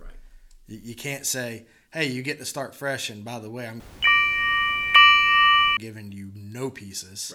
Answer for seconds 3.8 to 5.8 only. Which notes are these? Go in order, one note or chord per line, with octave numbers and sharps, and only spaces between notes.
D6 A#6 D7 F#7
D6 A#6 D7 F#7